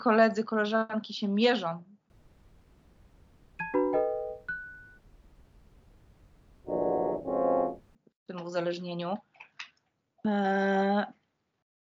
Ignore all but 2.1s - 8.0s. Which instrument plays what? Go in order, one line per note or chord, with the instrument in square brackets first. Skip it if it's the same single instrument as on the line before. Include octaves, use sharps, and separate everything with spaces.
[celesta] A5 G#6 D#7
D4 F#4 B4 A#5 B5
A4 B4 D#5 G5
F#6
[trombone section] A#1 E2 G2 D3 F#3 G#3
F2 G#2 B2 F3 C4 C#4